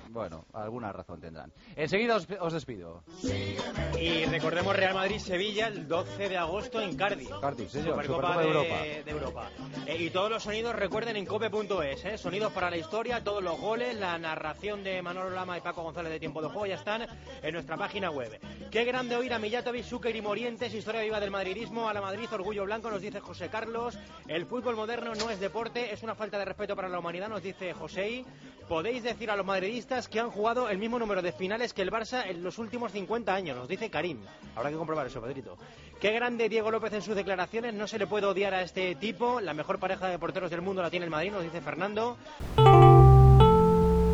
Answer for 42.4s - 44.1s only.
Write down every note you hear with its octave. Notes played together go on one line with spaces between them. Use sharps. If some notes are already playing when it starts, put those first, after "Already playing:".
C3 A4
G4
F4
C3 G4
C2
A3
F3 A4
F3
C2